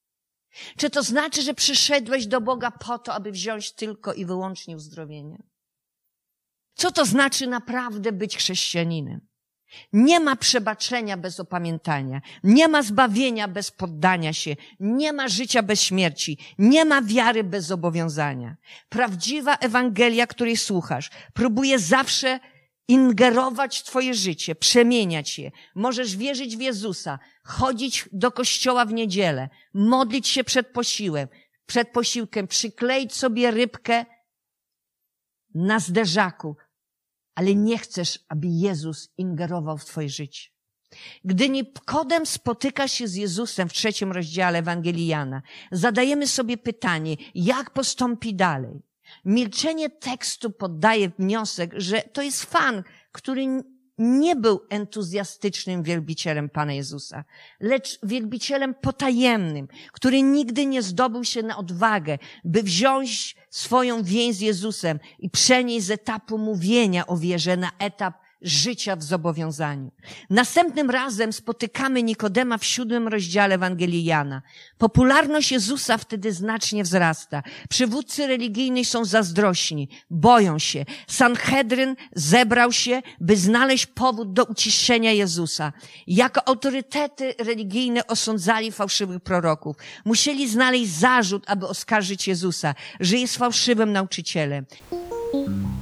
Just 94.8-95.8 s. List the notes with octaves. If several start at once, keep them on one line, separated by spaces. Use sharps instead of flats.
F4
A#4
C#4
G2
C2